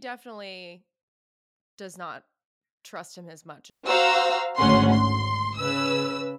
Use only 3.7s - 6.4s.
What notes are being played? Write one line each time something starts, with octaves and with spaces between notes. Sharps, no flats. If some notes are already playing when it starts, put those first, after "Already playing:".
F#4 C5 F5 F#5 A#5 E6
G#1 D2 G#2 C#4 F#5 C6
C6
C#3 B4 E6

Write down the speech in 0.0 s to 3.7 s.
definitely does not trust him as much